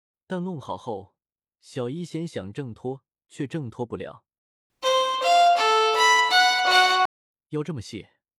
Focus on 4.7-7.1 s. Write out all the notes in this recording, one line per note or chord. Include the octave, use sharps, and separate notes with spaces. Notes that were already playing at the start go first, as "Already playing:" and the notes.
C5
F5
A4
B5
F#5
F#4 F#5